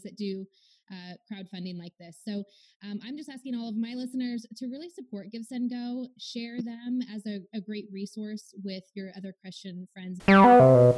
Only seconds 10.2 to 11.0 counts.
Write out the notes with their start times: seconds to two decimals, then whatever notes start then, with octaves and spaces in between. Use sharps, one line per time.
10.28 G3
10.44 B3
10.60 C3
10.75 B2